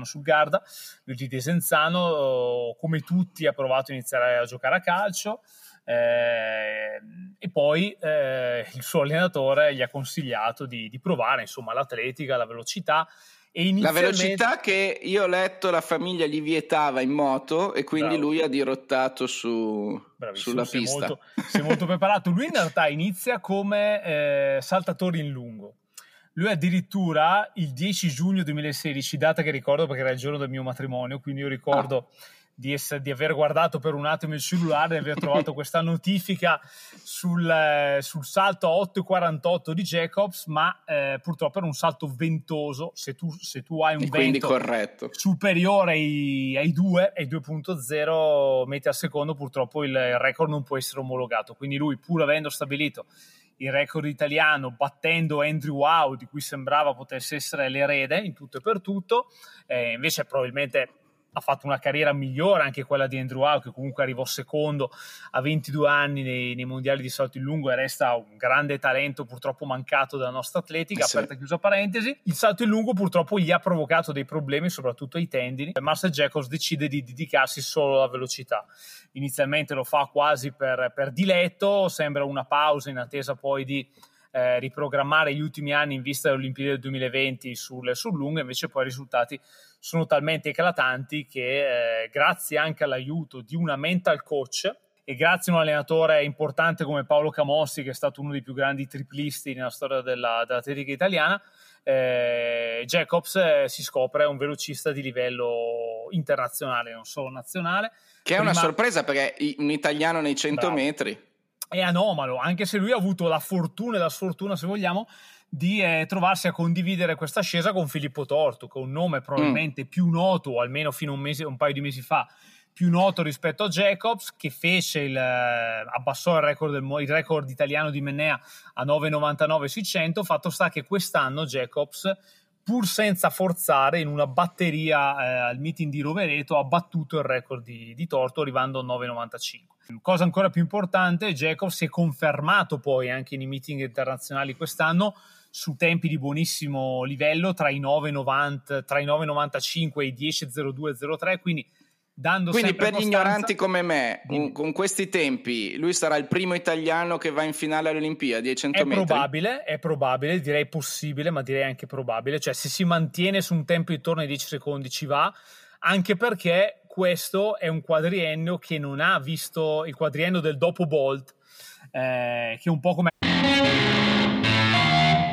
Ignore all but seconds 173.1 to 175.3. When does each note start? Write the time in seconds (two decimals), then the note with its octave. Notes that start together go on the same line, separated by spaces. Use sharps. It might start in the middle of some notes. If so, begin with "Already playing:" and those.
173.23 F2 C3
173.43 C#4
173.64 C3 G#3
174.44 A2
174.74 D#2 F5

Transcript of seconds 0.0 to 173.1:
sul Garda. Lui di Desenzano, come tutti, ha provato a iniziare a giocare a calcio. Eh, e poi eh, il suo allenatore gli ha consigliato di, di provare insomma, l'atletica, la velocità. Inizialmente... La velocità che io ho letto la famiglia gli vietava in moto e quindi Bravo. lui ha dirottato su, sulla sei pista. Molto, sei molto preparato. Lui in realtà inizia come eh, saltatore in lungo. Lui addirittura il 10 giugno 2016, data che ricordo perché era il giorno del mio matrimonio, quindi io ricordo... Ah di, essere, di, aver guardato per un attimo il cellulare e aver trovato questa notifica sul, eh, sul salto a 8,48 di Jacobs, ma eh, purtroppo era un salto ventoso. Se tu, se tu hai un e vento corretto. superiore ai, ai 2, ai 2.0 metri al secondo, purtroppo il record non può essere omologato. Quindi lui, pur avendo stabilito il record italiano battendo Andrew Wow, di cui sembrava potesse essere l'erede in tutto e per tutto, eh, invece probabilmente ha fatto una carriera migliore anche quella di Andrew Howe che comunque arrivò secondo a 22 anni nei, nei, mondiali di salto in lungo e resta un grande talento purtroppo mancato dalla nostra atletica, sì. aperta e chiusa parentesi. Il salto in lungo purtroppo gli ha provocato dei problemi soprattutto ai tendini. Marcel Jacobs decide di dedicarsi solo alla velocità. Inizialmente lo fa quasi per, per diletto, sembra una pausa in attesa poi di eh, riprogrammare gli ultimi anni in vista delle Olimpiadi del 2020 sul, sul lungo, invece poi i risultati sono talmente eclatanti che eh, grazie anche all'aiuto di una mental coach e grazie a un allenatore importante come Paolo Camossi, che è stato uno dei più grandi triplisti nella storia della, dell'atletica italiana, eh, Jacobs eh, si scopre un velocista di livello internazionale, non solo nazionale. Che è una sorpresa perché un italiano nei 100 Bravo. metri. È anomalo, anche se lui ha avuto la fortuna e la sfortuna, se vogliamo, di eh, trovarsi a condividere questa ascesa con Filippo Torto, che è un nome probabilmente mm. più noto, almeno fino a un, mese, un paio di mesi fa, più noto rispetto a Jacobs, che fece il, eh, abbassò il record, del, il record italiano di Mennea a 9,99 sui 100. Fatto sta che quest'anno Jacobs, pur senza forzare, in una batteria eh, al meeting di Rovereto, ha battuto il record di, di Torto, arrivando a 9,95. Cosa ancora più importante, Jacobs si è confermato poi anche nei meeting internazionali quest'anno su tempi di buonissimo livello tra i 9,90, tra i 9,95 e i 10,02,03, quindi dando Quindi per gli ignoranti come me, un, con questi tempi, lui sarà il primo italiano che va in finale alle Olimpiadi ai 100 è metri? Probabile, è probabile, direi possibile, ma direi anche probabile. Cioè se si mantiene su un tempo intorno ai 10 secondi ci va, anche perché questo è un quadriennio che non ha visto il quadriennio del dopo Bolt, eh, che un po' come